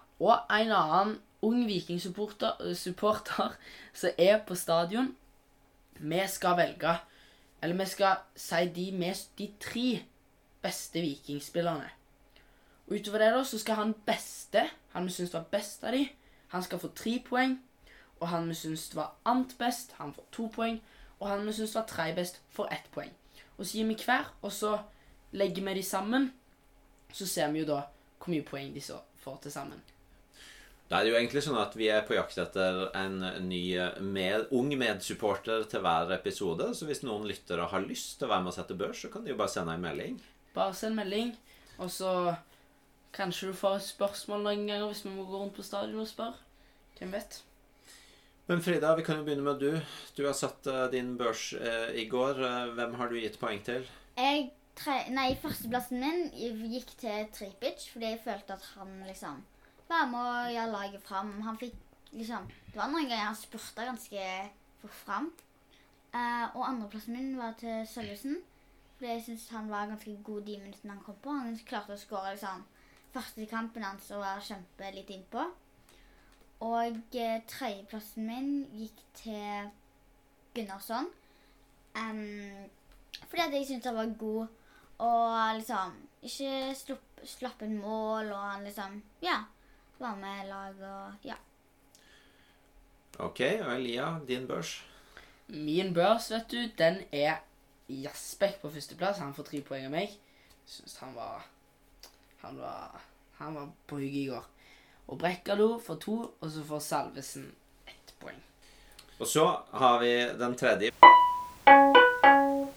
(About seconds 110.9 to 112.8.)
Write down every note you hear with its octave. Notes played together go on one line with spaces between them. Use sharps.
B5
C#4
B4
C#4